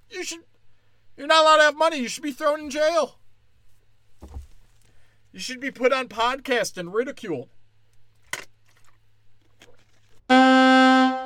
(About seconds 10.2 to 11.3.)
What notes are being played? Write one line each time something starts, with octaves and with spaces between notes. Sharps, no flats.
C4